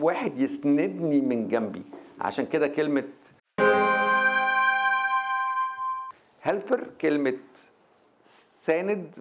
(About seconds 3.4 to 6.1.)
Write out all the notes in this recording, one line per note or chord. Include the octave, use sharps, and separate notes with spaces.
G#3 C4 G5 C6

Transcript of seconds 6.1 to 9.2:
helper كلمة ساند